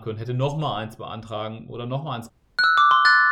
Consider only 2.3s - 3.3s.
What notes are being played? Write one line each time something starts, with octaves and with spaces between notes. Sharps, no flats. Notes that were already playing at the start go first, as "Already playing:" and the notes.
F#6
E6
D6
C6
F#6 A6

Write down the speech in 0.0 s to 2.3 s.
können, hätte nochmal eins beantragen oder nochmal eins